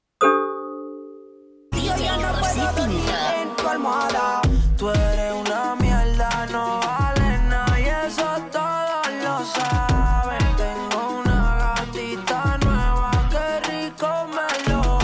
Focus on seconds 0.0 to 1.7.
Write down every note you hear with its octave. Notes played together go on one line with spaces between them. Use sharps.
D4 G4 A4 C5 D#6